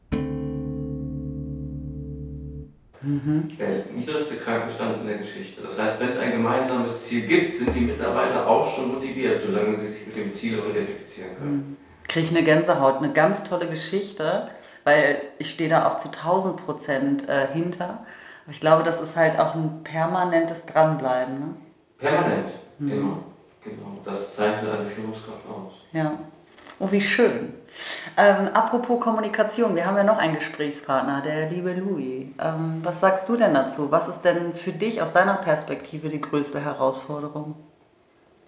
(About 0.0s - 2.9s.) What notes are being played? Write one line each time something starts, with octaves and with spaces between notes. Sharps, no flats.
C#2 D3 A3 C4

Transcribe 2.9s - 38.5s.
Mhm. Der niedrigste Krankenstand in der Geschichte. Das heißt, wenn es ein gemeinsames Ziel gibt, sind die Mitarbeiter auch schon motiviert, solange sie sich mit dem Ziel auch identifizieren können. Mhm. Kriege ich eine Gänsehaut, eine ganz tolle Geschichte, weil ich stehe da auch zu 1000 Prozent äh, hinter. Aber ich glaube, das ist halt auch ein permanentes Dranbleiben. Ne? Permanent, mhm. genau. Genau, das zeichnet eine Führungskraft aus. Ja. Oh, wie schön. Ähm, apropos Kommunikation, wir haben ja noch einen Gesprächspartner, der liebe Louis. Ähm, was sagst du denn dazu? Was ist denn für dich aus deiner Perspektive die größte Herausforderung?